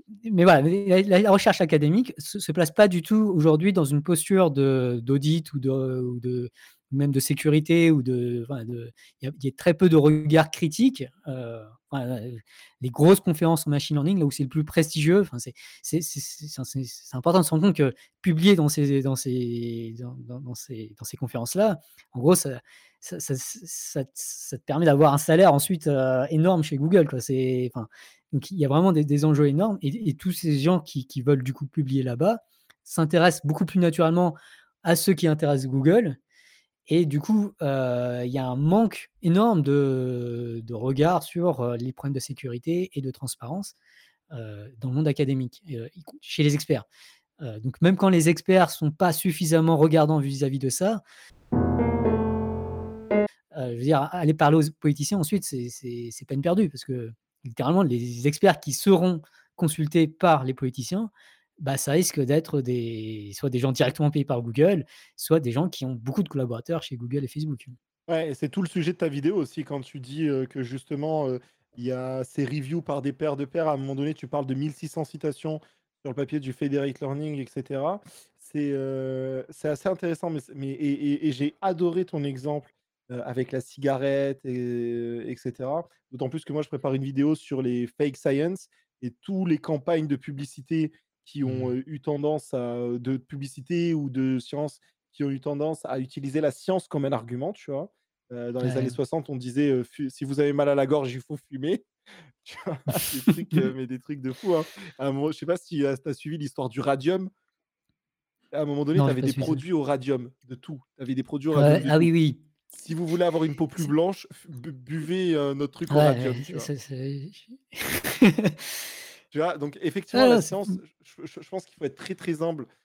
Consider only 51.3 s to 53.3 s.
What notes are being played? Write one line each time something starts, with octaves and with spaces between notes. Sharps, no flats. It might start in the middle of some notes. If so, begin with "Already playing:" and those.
F1 E2 B2 B3
A#3
A3
G#3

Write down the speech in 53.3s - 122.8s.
je veux dire, aller parler aux politiciens ensuite, c'est peine perdue, parce que littéralement, les experts qui seront consultés par les politiciens, bah, ça risque d'être des, soit des gens directement payés par Google, soit des gens qui ont beaucoup de collaborateurs chez Google et Facebook. Ouais, c'est tout le sujet de ta vidéo aussi quand tu dis que justement il y a ces reviews par des pairs de pairs. À un moment donné, tu parles de 1600 citations sur le papier du Federic Learning, etc. C'est c'est assez intéressant, mais, mais et, j'ai adoré ton exemple avec la cigarette, et, etc. D'autant plus que moi, je prépare une vidéo sur les fake science et tous les campagnes de publicité qui ont mmh. eu tendance à de publicité ou de science qui ont eu tendance à utiliser la science comme un argument, tu vois? Euh, dans les années 60, on disait euh, si vous avez mal à la gorge, il faut fumer. Tu vois, des trucs, mais des trucs de fou. Hein. À un moment, je sais pas si tu as suivi l'histoire du radium. À un moment donné, tu avais des produits au radium, de tout. Tu avais des produits au radium. ah oui, oui. Si vous voulez avoir une peau plus blanche, buvez notre truc au radium. Tu vois, donc effectivement, la science, je pense qu'il faut être très très humble